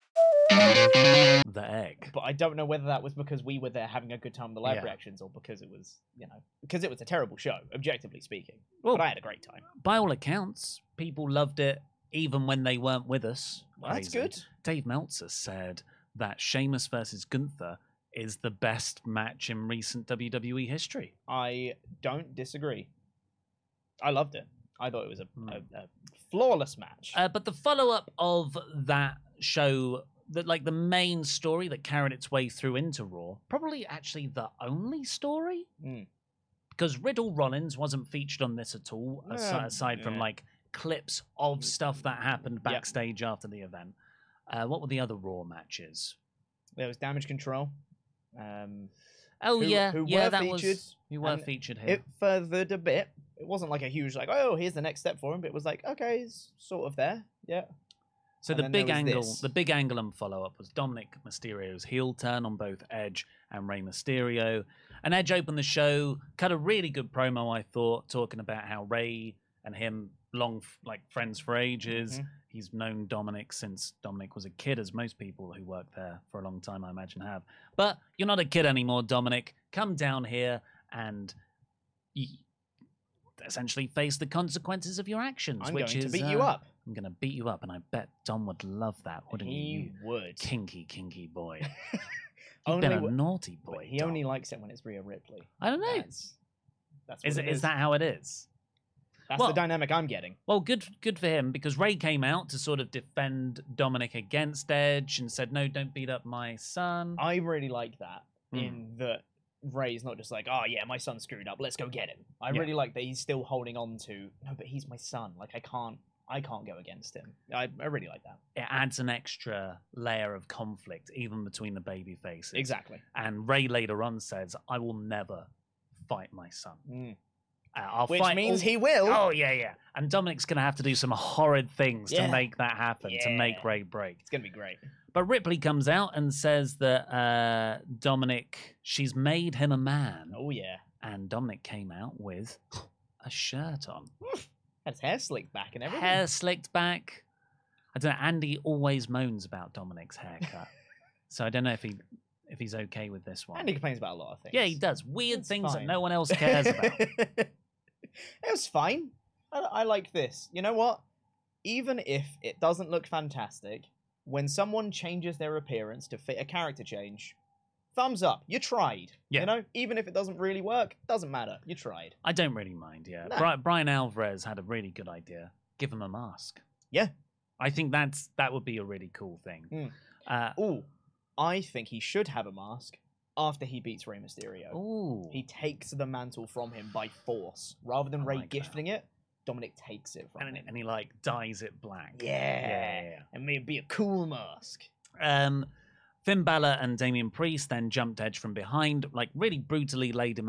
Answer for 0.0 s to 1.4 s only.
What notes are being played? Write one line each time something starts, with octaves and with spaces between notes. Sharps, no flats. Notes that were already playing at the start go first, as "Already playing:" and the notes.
E5
D5
D#5
G2
G#2 D#5
A2 C#5
A#2 C5
C3
C#3
D3
C#3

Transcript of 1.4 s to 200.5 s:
the egg. But I don't know whether that was because we were there having a good time with the live Yeah. reactions or because it was, you know, because it was a terrible show, objectively speaking. Well, but I had a great time. by all accounts, people loved it even when they weren't with us. Well, that's good. Dave Meltzer said that Sheamus versus Gunther is the best match in recent WWE history. I don't disagree. I loved it. I thought it was a, Hmm. a, a flawless match. Uh, but the follow up of that show, that like the main story that carried its way through into Raw, probably actually the only story. Mm. Because Riddle Rollins wasn't featured on this at all, Yeah, aside from yeah. like clips of stuff that happened backstage after the event. Uh, what were the other Raw matches? There was damage control. Um, Oh Who- yeah, who yeah, were that featured, was who were featured here. it furthered a bit. It wasn't like a huge like, oh, here's the next step for him. But it was like, okay, it's sort of there. Yeah. So And the big angle, this. the big angle and follow up was Dominic Mysterio's heel turn on both Edge and Rey Mysterio. And Edge opened the show, cut a really good promo, I thought, talking about how Rey and him long f- like friends for ages. Mhm. He's known Dominic since Dominic was a kid, as most people who work there for a long time, I imagine, have. But you're not a kid anymore, Dominic. Come down here and essentially face the consequences of your actions, which is I'm which going is to beat you uh, up. I'm gonna beat you up, and I bet Dom would love that, wouldn't he you? would. Kinky, kinky boy. You've Only been a w- naughty boy. he Dom. only likes it when it's Rhea Ripley. I don't know. That's, that's Is it it is that how it is? That's well- the dynamic I'm getting. Well, good good for him because Rey came out to sort of defend Dominic against Edge and said, "No, don't beat up my son." I really like that Hmm. in that Rey's not just like, oh yeah, my son screwed up, let's go get him. I Yeah. really like that he's still holding on to no, but he's my son. Like I can't, I can't go against him. I, I really like that. It adds an extra layer of conflict even between the baby faces. Exactly. And Ray later on says, "I will never fight my son. Mm. Uh, I'll Which fight means all- he will. Oh yeah, yeah. And Dominic's gonna have to do some horrid things Yeah. to make that happen, to make Rey break. It's gonna be great. But Ripley comes out and says that uh, Dominic, she's made him a man, Oh yeah. and Dominic came out with a shirt on, Had his hair slicked back and everything. hair slicked back. I don't know. Andy always moans about Dominic's haircut, so I don't know if he if he's okay with this one. And he complains about a lot of things. yeah, he does weird It's things fine. that no one else cares about. it was fine. I, I like this. You know what? Even if it doesn't look fantastic, when someone changes their appearance to fit a character change, thumbs up. You tried. Yeah. You know, even if it doesn't really work, doesn't matter. You tried. I don't really mind. Yeah, No. Bri- Bryan Alvarez had a really good idea. Give him a mask. Yeah. I think that's that would be a really cool thing. Mm. Uh, Ooh, I think he should have a mask after he beats Rey Mysterio. ooh, He takes the mantle from him by force. Rather than I Rey like that. gifting it, Dominic takes it from and, him. and he like dyes it black. yeah. yeah, yeah. And maybe be a cool mask. Um, Finn Balor and Damian Priest then jumped Edge from behind, like really brutally laid him